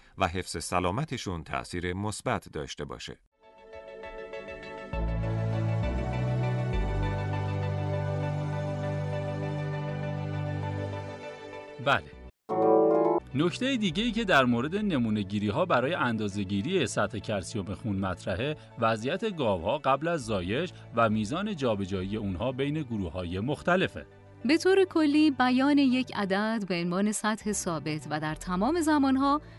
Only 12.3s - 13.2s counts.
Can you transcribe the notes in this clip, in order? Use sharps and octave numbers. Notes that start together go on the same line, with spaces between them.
A2 E3 F#3
G3
F4 F#5 G#5
E4 A4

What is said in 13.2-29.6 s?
نکته دیگه ای که در مورد نمونه گیری ها برای اندازهگیری سطح کلسیوم خون مطرحه وضعیت گاوها قبل از زایش و میزان جابجایی اونها بین گروه های مختلفه. به طور کلی بیان یک عدد به عنوان سطح ثابت و در تمام زمانها